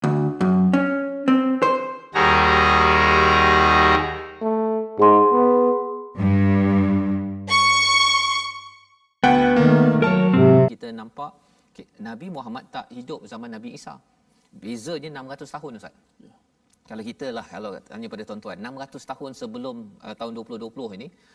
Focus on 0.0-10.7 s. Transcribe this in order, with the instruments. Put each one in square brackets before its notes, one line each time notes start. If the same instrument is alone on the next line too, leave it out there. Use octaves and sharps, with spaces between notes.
[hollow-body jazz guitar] D2
F#2
C#4
C4
C5
[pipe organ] D#2 D#3 G3 F#4 G#4 A#5
[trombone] A3
[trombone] G#2 [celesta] G#4 C6
[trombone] B3
[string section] G2
C#6
[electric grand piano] D2 F#5 G5 [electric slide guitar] B3
[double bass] D#3 A3 [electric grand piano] A#3
[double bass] F#3 [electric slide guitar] A#4 C#5 [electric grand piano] A5 F6
[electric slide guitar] G#2 C4 [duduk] C3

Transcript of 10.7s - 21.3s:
kita nampak okay, Nabi Muhammad tak hidup zaman Nabi Isa. Bezanya 600 tahun ustaz. Ya. Kalau kita lah kalau tanya pada tuan-tuan 600 tahun sebelum uh, tahun 2020 ini